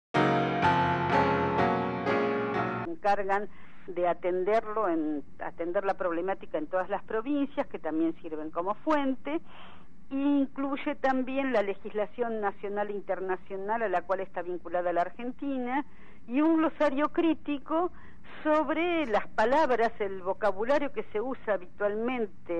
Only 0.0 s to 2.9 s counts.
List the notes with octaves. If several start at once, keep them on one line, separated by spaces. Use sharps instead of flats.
C#2 C#3 F#3 A#3 D#4
F#1 F2 F3
F1 F2 F3 G#3 C#4
B2 F#3 A#3 C#4
A#1 A#2 G#3 C#4 G#4
B1 A#2 F#3